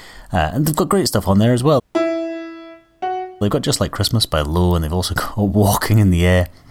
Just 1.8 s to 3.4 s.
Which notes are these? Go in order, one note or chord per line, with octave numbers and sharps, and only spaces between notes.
E4
F#4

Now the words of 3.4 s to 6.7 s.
They've got Just Like Christmas by Low, and they've also got Walking in the Air,